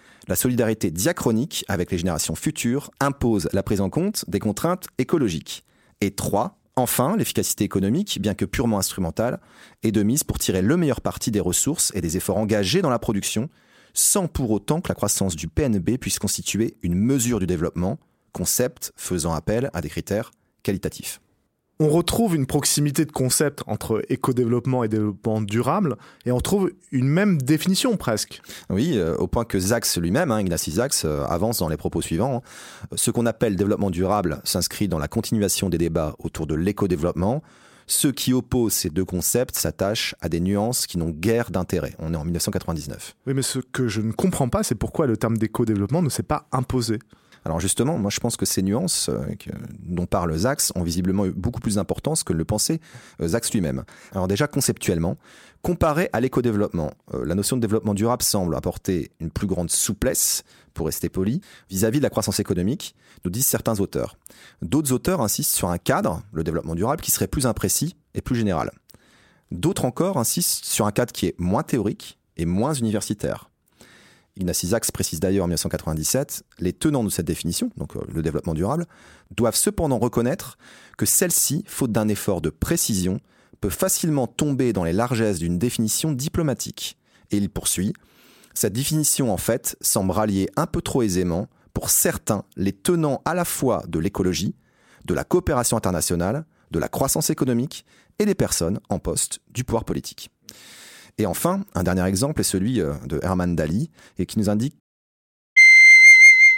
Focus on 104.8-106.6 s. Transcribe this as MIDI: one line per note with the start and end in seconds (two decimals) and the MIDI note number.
105.56 106.54 96